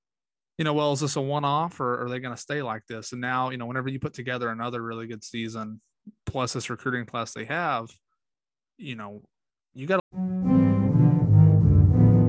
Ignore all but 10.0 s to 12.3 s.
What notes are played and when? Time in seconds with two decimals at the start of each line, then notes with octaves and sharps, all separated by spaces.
10.13 F#3
10.43 G#2 E3 G3 C4
10.90 B2 D3 E3 F3
11.26 G#1 G#2 D#3 E3
11.61 C#2 F#2 A2 D3
11.92 A1 E2 D3 D#3 F3 B3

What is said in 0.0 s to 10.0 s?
you know well is this a one off or are they going to stay like this and now you know whenever you put together another really good season plus this recruiting class they have you know you got